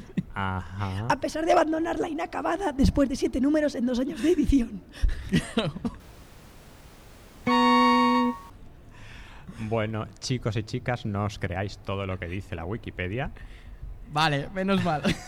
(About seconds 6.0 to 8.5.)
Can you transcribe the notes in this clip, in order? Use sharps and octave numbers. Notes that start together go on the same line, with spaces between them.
B3 A#5 C#6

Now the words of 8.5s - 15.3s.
Bueno, chicos y chicas, no os creáis todo lo que dice la Wikipedia. Vale, menos mal.